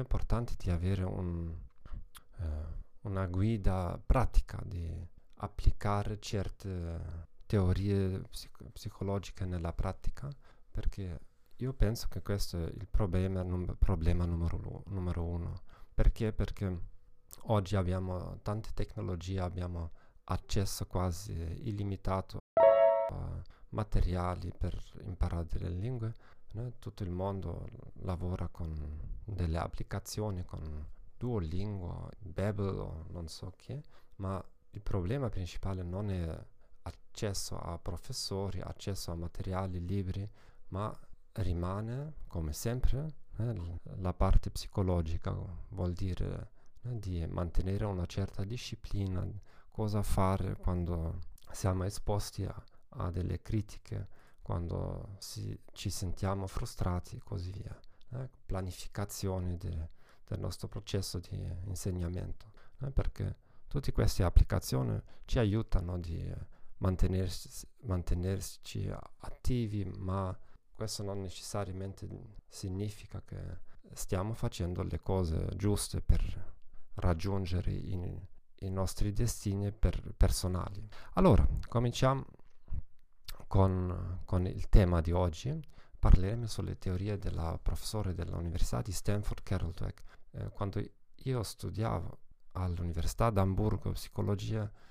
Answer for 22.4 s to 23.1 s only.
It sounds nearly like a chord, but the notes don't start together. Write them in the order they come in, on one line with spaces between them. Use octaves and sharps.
E5 A#5 C#5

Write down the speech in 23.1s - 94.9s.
a materiali per imparare delle lingue. Né? Tutto il mondo lavora con delle applicazioni, con Duolingo, Babel o non so che, ma il problema principale non è accesso a professori, accesso a materiali, libri, ma rimane, come sempre, eh, la parte psicologica, vuol dire eh, di mantenere una certa disciplina, cosa fare quando siamo esposti a, a delle critiche, quando si, ci sentiamo frustrati e così via. Eh, planificazione de, del nostro processo di insegnamento, eh, perché tutte queste applicazioni ci aiutano di mantenersi, mantenerci attivi, ma questo non necessariamente significa che stiamo facendo le cose giuste per raggiungere i, i nostri destini per, personali. Allora, cominciamo con, con, il tema di oggi. Parleremo sulle teorie della professore dell'Università di Stanford, Carol Dweck. Eh, quando io studiavo all'Università d'Amburgo psicologia,